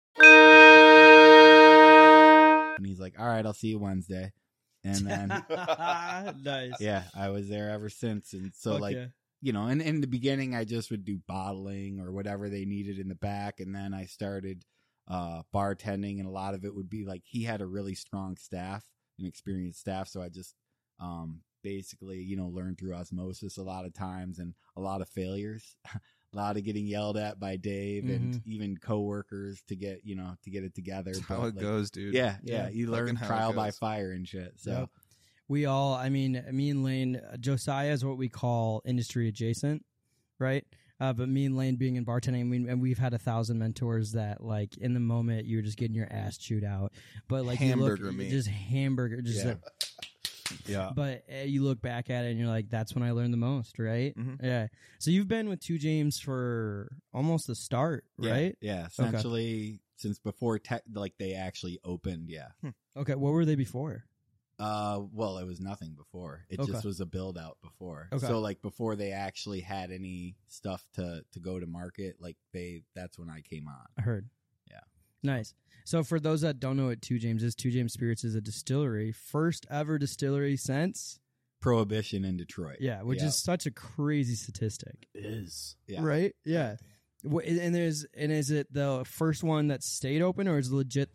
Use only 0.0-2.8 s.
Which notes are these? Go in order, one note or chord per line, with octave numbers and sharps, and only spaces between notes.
D#4 A#4 G6 D#7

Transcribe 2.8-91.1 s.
And he's like, all right, I'll see you Wednesday. And then, nice. yeah, I was there ever since. And so like, yeah. you know, and in the beginning, I just would do bottling or whatever they needed in the back. And then I started, uh, bartending and a lot of it would be like he had a really strong staff and experienced staff. So I just, um, basically, you know, learned through osmosis a lot of times and a lot of failures, a lot of getting yelled at by Dave and even coworkers to get, you know, to get it together. That's how But, it like, goes, dude. Yeah. Yeah. Yeah. You learn trial by fire and shit. So Yep. we all i mean me and lane uh, josiah is what we call industry adjacent right? Uh, but me and Lane being in bartending, we, and we've had a thousand mentors that like in the moment you're just getting your ass chewed out, but like Hamburger you look, meat. just hamburger, just Yeah. like, Yeah. but uh, you look back at it and you're like, that's when I learned the most, right? Mhm. Yeah. So you've been with Two James for almost the start, Yeah, right? Yeah, essentially since before tech, like they actually opened. Yeah. Okay. What were they before? Uh, well, it was nothing before. It Okay. just was a build out before. Okay. So like before they actually had any stuff to to go to market, like they that's when I came on. I heard. Yeah. Nice. So for those that don't know what Two James is, Two James Spirits is a distillery, first ever distillery since, Prohibition in Detroit. yeah, which Yeah. is such a crazy statistic, is. Yeah. right? Yeah. And there's and is it the first one that stayed open, or is it legit